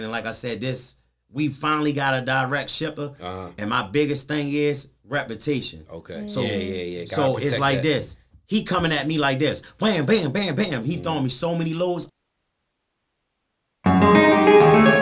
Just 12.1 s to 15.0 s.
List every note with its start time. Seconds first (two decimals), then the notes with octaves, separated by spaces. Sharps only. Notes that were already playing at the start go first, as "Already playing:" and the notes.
13.86 F#2
14.02 G#3
14.15 D#4
14.31 G4
14.47 G#4
14.60 D#2
14.74 A3
14.86 C#5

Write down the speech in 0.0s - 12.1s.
And like I said, this we finally got a direct shipper. Uh-huh. And my biggest thing is reputation. Okay. So yeah, yeah, yeah. Gotta So it's like that. this. He coming at me like this. Bam, bam, bam, bam. He throwing me so many loads.